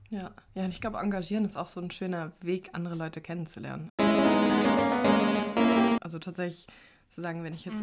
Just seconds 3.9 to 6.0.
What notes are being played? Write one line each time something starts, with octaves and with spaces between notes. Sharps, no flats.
G#3 C#4 E4
C#4
B3 D#4
B3
A#3 C#4
A#3 C#4
B3
G#3 A#3 C#4
A#3 C#4 E4
E4
G4